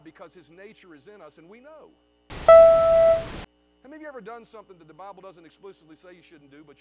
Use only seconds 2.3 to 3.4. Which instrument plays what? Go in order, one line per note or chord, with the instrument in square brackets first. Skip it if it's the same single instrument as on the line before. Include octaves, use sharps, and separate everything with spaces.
[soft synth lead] E5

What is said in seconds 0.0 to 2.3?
Because his nature is in us and we know.